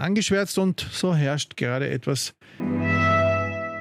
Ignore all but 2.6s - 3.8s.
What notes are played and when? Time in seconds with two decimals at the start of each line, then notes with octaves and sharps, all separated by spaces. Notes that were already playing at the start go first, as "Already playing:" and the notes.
Already playing: G2 E3 G#3 B3
2.83 E5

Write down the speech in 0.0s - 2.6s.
angeschwärzt und so herrscht gerade etwas